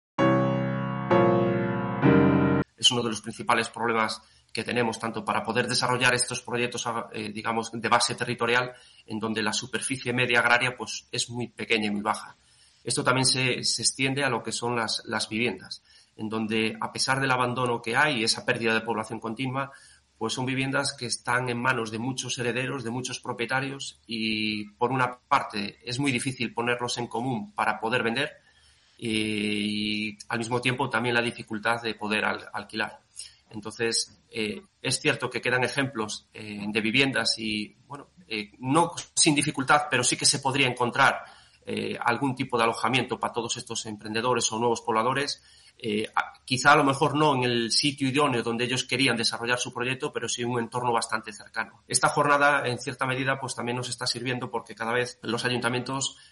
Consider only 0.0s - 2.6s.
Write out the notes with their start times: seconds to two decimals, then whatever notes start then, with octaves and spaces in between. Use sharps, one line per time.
0.18 C2 C3 E3 C#5
1.10 C2 A#2 F3 C#5
2.02 F#1 F#2 D#3 G3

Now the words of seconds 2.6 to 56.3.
Es uno de los principales problemas que tenemos tanto para poder desarrollar estos proyectos, eh, digamos, de base territorial, en donde la superficie media agraria pues es muy pequeña y muy baja. Esto también se, se extiende a lo que son las, las viviendas, en donde a pesar del abandono que hay y esa pérdida de población continua, pues son viviendas que están en manos de muchos herederos, de muchos propietarios y por una parte es muy difícil ponerlos en común para poder vender y, al mismo tiempo también la dificultad de poder alquilar. Entonces, eh, es cierto que quedan ejemplos eh, de viviendas y, bueno, eh, no sin dificultad, pero sí que se podría encontrar algún tipo de alojamiento para todos estos emprendedores o nuevos pobladores. quizá a lo mejor no en el sitio idóneo donde ellos querían desarrollar su proyecto, pero sí en un entorno bastante cercano. Esta jornada, en cierta medida, pues también nos está sirviendo porque cada vez los ayuntamientos